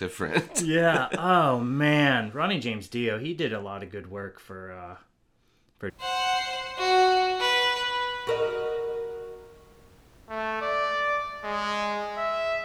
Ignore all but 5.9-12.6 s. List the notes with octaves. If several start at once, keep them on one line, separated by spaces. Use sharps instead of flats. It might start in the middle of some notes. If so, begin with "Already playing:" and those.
C5 F#5
F#4
B4
F#4 A#4 D#5
A3
D5
G#3
E5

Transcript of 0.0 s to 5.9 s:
different. Yeah. Oh man, Ronnie James Dio. He did a lot of good work for uh, for